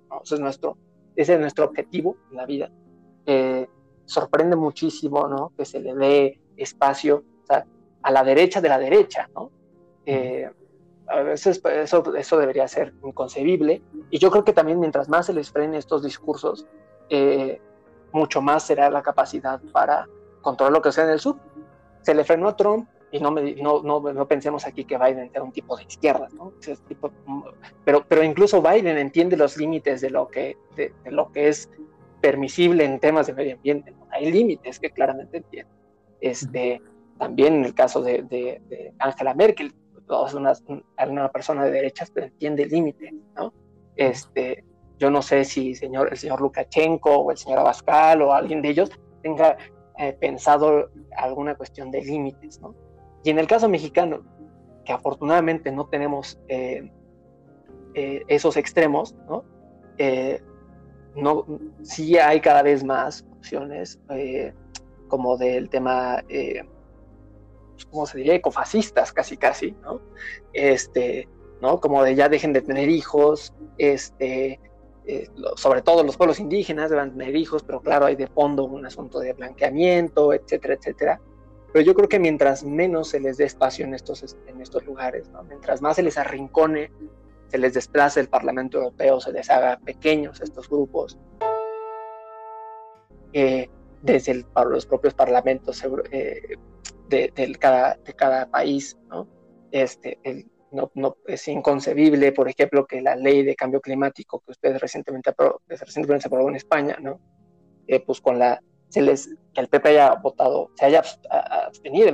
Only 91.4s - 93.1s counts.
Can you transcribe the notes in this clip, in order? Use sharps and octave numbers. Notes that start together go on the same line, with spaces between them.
A4 E5 A5